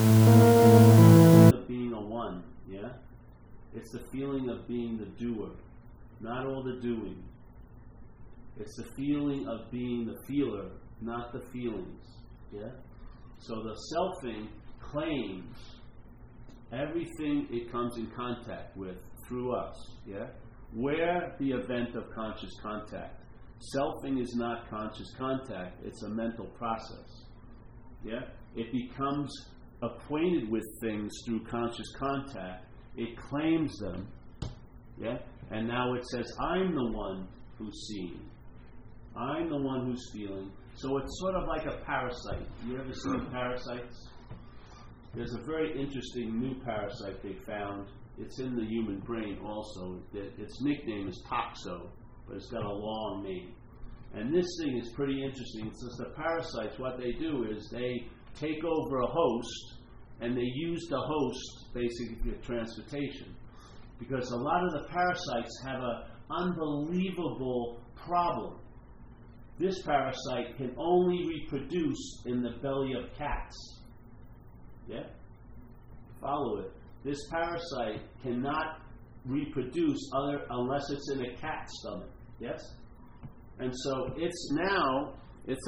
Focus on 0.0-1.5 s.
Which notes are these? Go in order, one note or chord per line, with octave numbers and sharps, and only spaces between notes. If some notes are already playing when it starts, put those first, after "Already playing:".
Already playing: A2
A#3
A2
E3
A2